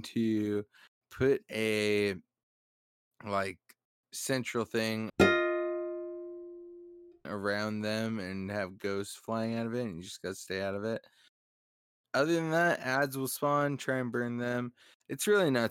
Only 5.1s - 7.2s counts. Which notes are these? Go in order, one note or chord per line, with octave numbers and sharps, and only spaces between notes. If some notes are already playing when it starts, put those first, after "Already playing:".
F4 D#5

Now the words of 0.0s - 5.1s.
to put a like central thing